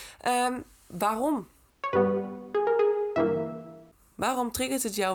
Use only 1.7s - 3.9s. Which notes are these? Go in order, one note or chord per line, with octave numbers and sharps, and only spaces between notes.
C#5
G2 G3 B3 B4
G#4
A#4
G#4
G1 G2 E3 A#3 E5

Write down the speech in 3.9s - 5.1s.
Waarom triggert het jou?